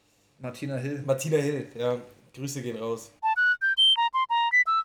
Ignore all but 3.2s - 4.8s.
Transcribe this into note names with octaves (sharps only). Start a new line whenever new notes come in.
A5
F#6
G6
G7
A#5
C6
A#5
B6
E6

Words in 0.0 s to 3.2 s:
Martina Hill. Martina Hill, ja. Grüße gehen raus.